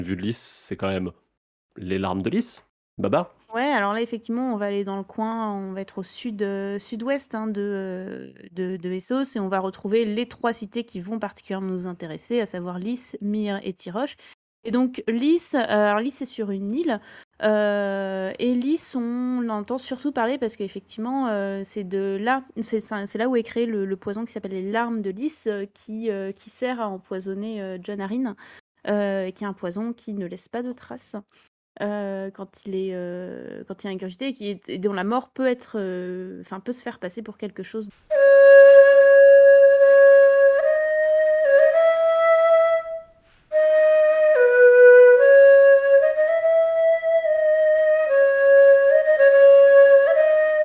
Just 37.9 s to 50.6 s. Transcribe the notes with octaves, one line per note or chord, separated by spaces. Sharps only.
D#5
C#5
C#5
C#5
E5
D#5
C#5
D#5
E5
D#5
B4
C#5
D#5
D#5
E5
E5
D#5
C#5
D#5
D#5
C#5
C#5
E5
D#5